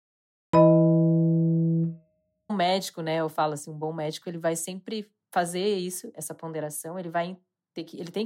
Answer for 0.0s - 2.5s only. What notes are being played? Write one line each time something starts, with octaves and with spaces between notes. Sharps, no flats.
E3 D#5 B5